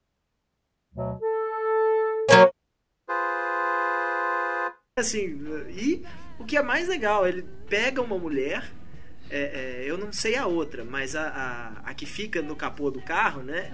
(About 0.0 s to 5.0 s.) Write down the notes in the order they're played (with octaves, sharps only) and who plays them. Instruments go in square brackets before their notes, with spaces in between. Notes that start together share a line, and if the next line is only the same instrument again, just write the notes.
[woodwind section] D2 B2 F#3
A4
[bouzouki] F#3 A#3 C#4
[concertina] F4 G#4 B4 C5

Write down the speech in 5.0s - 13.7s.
Assim, e o que é mais legal, ele pega uma mulher, é, é, eu não sei a outra, mas a, a, a que fica no capô do carro, né?